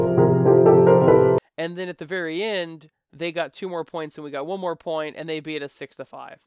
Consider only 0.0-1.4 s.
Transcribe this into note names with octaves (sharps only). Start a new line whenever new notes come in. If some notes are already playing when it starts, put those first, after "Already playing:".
Already playing: C3 F3 G#4 A#4
C3 G#4 A#4
F3 G4 A4
G4 A4
C3
A#4 C5
C3
A4 B4